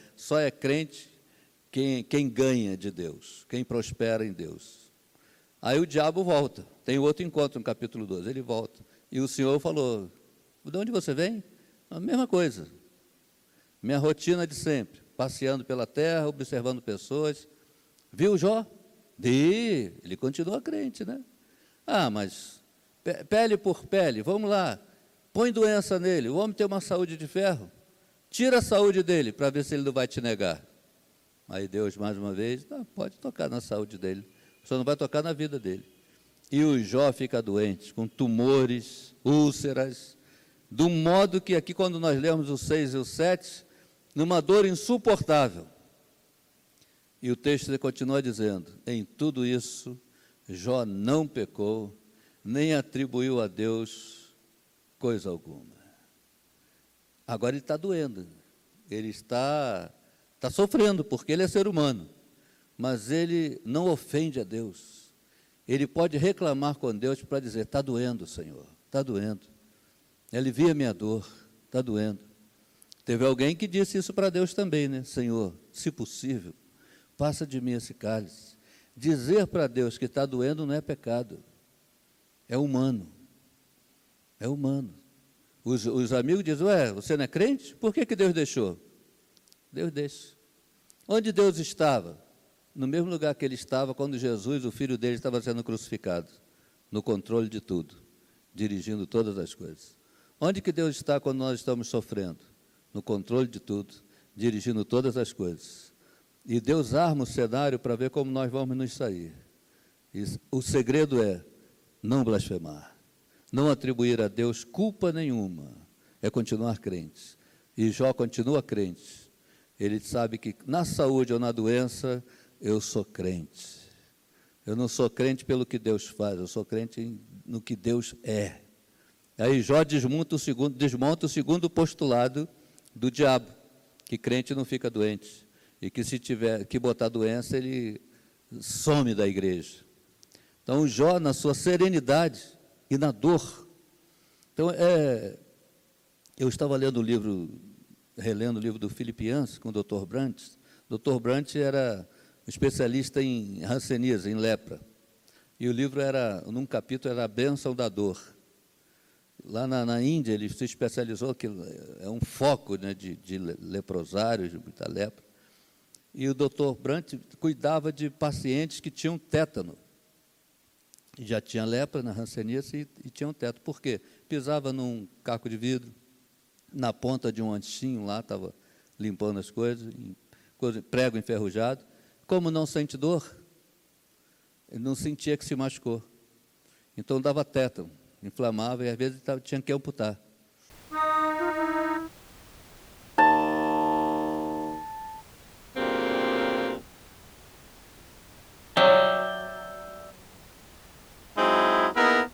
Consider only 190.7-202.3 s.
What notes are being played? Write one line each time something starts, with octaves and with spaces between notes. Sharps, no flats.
D#4 D#6
F4
E4
D#2 A5
D2 G2 A#2 C#3 A#3 C4
F#3 D5 E5 G5
F#3 G#3 C4 D#4 E4
A#3 B3 D#4 E4 G#4 A#4